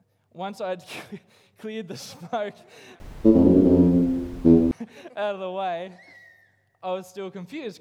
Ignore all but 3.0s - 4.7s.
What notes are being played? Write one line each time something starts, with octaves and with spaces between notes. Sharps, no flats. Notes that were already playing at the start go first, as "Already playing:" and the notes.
A2
F2
F#2
F#2
F2
E2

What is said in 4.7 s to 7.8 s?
out of the way, I was still confused